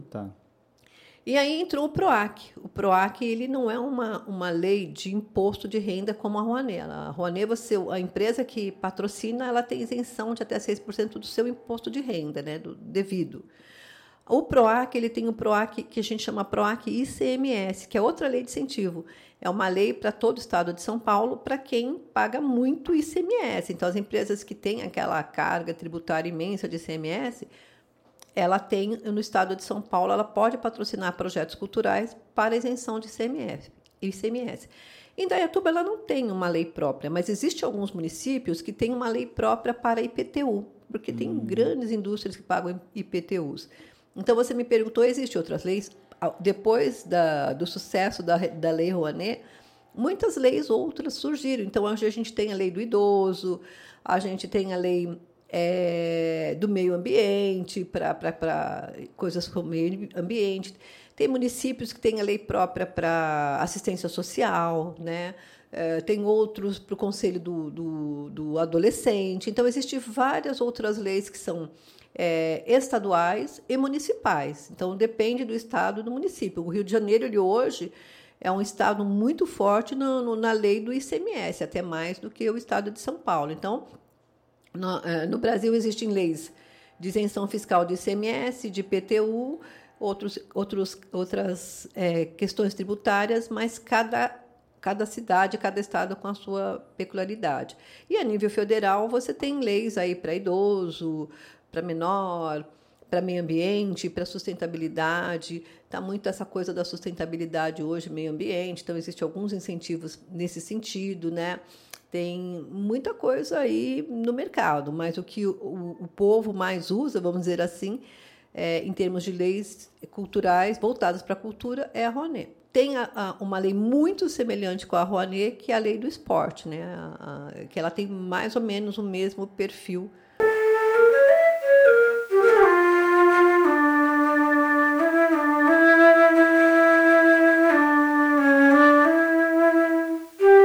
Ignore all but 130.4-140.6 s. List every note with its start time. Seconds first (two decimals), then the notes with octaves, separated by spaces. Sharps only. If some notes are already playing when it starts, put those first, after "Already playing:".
Already playing: A4
130.95 A#4
131.11 C#5
131.29 E5
131.62 C#5
131.86 A#4
132.31 G4
132.42 A#4
132.49 A4
132.57 G4
132.63 F4
133.65 D4
135.00 E4
135.33 D4
135.68 E4
136.35 E4
137.70 D4
138.38 C#4
138.71 D4
139.05 E4
140.40 G4